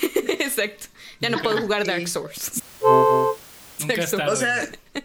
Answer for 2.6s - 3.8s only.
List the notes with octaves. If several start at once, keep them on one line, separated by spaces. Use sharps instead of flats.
C3 A4 C5
C3